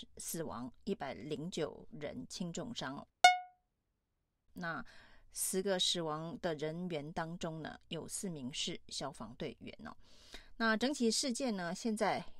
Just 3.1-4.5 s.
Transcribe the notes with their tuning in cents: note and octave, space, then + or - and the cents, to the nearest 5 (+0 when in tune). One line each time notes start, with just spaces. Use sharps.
F#5 -30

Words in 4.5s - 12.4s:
那十个死亡的人员当中呢，有四名是消防队员哦。那整起事件呢，现在